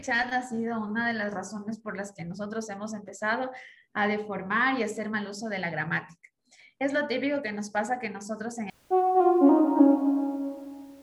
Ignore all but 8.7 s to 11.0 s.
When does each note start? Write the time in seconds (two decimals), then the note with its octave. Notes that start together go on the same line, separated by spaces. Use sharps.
8.90 F#4
9.15 F#4
9.20 F4
9.41 C#4
9.49 D#4
9.75 D#4
9.79 C#4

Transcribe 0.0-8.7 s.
chat ha sido una de las razones por las que nosotros hemos empezado a deformar y hacer mal uso de la gramática. Es lo típico que nos pasa que nosotros en